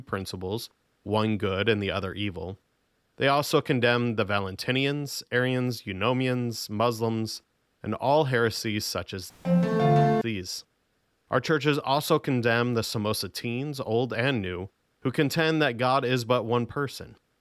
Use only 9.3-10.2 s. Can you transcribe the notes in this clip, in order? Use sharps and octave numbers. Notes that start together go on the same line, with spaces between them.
F3 C4
E3 A3
D3 F4
A3